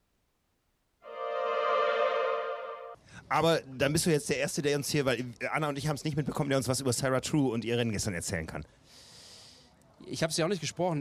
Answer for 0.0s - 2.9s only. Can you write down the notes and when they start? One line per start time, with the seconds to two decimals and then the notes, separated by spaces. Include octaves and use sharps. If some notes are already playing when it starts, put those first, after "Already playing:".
1.04 A#4 C5 D5 D#5 F5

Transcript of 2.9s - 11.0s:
Aber dann bist du jetzt der Erste, der uns hier, weil Anna und ich haben es nicht mitbekommen, der uns was über Sarah True und ihr Rennen gestern erzählen kann. Ich habe sie auch nicht gesprochen.